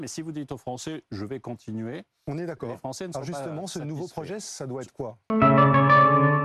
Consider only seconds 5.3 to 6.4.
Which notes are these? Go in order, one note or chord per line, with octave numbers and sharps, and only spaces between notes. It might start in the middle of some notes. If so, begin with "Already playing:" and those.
Already playing: A3
C#3 E5
D5
C#3 C#5
D5
D3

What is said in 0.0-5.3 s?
Mais si vous dites aux Français, je vais continuer, on est d'accord. Les Français ne sont Alors justement, ce nouveau projet, ça doit être quoi?